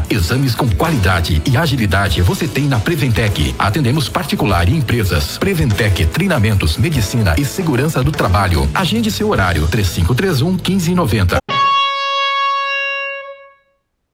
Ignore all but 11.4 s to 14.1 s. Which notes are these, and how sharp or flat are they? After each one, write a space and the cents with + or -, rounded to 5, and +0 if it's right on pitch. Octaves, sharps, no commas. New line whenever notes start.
C#5 +0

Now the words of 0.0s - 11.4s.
Exames com qualidade e agilidade você tem na Preventec. Atendemos particular e empresa empresas. Preventec Treinamentos, Medicina e Segurança do Trabalho. Agende seu horário 3531 1590.